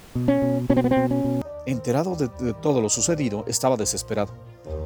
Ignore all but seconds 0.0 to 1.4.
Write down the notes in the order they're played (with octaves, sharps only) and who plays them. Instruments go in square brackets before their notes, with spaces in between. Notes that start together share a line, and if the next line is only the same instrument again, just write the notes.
[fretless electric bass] B2
C#4
B2
B2 C#4
C4
B3
C4
B2
C#4
B2